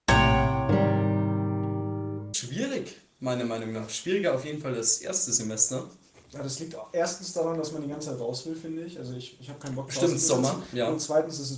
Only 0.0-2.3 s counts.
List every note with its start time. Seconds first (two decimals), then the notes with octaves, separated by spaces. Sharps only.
0.08 A#1 A2 C3 C#5 F#5 G5
0.69 G#2 D#3 G3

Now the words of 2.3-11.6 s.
schwierig, meiner Meinung nach. Schwieriger auf jeden Fall das erste Semester. Ja, das liegt erstens daran, dass man die ganze Zeit raus will, finde ich. Also ich, ich habe keinen Bock Stimmt, zu sitzen. Sommer, ja. Und zweitens ist es